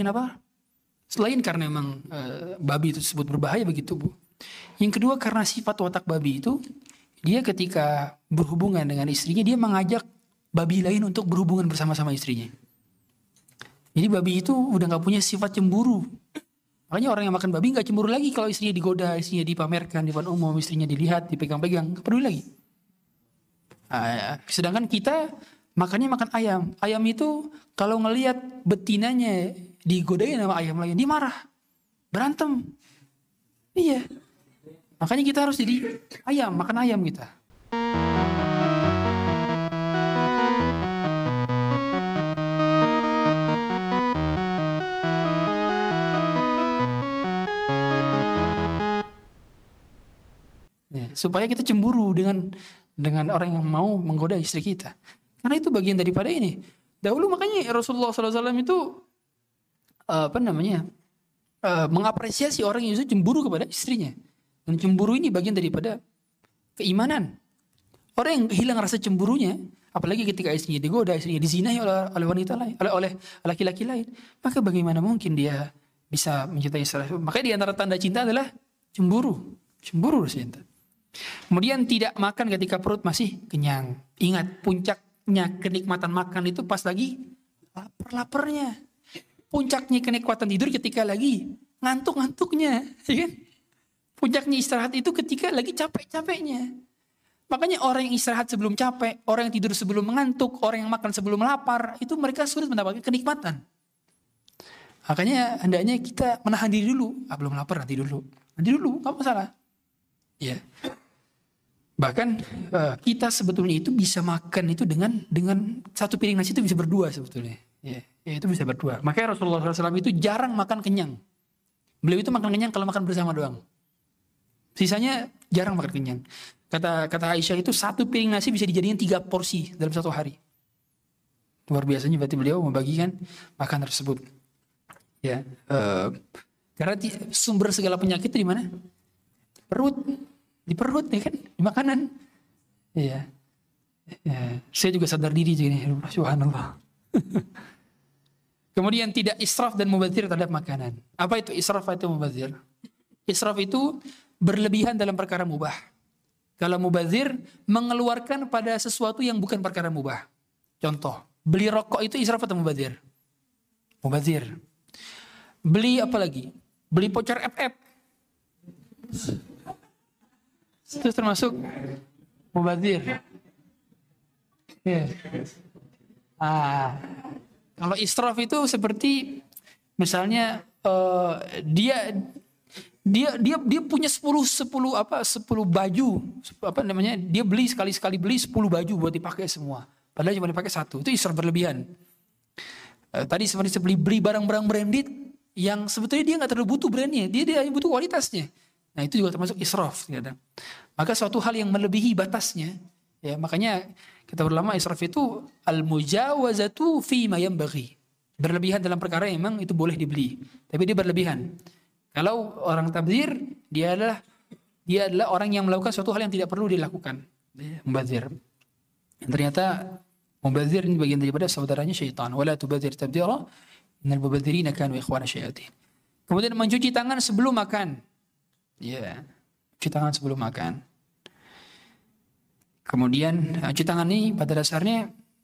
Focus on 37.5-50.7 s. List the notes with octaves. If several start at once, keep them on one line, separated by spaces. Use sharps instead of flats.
A#3
E2
F#3
D#3
E4
F#2
A#3
E3
E3
E3
F#4
B3
A#3
E2
F#3
D#3
B2
B2
C#4
F#3
D#3
D#3
D#4
A#3
D#4
D#3
A#3
F#3
B3
D#2
F#3
D#3
F#4
E3
D#4
G#3
F#4
E3
D#4
B3
E4
B2
C#4
F#3
G#4
C#3
D#4
G#3
E2
E2
G#3